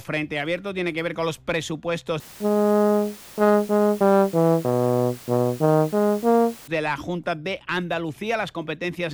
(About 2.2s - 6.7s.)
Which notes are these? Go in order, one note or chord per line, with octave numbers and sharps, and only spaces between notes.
G#3
G#3
G#3
G3
E3
B2
B2
D#3
G#3
A#3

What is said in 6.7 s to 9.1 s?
de la Junta de Andalucía, las competencias